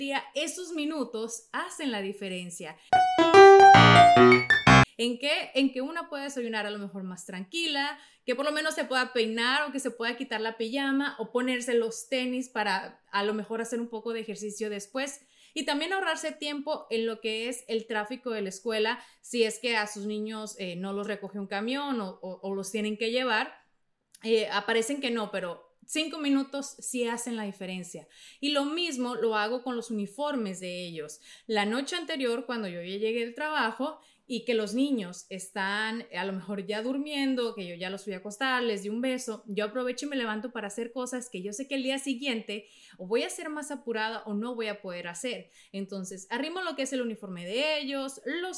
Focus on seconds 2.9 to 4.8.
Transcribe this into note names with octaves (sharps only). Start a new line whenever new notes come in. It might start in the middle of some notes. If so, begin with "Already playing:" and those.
F#5
E4
G4
G5
A#1
F5
B2
C#7
A6
C2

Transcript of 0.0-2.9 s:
día esos minutos hacen la diferencia.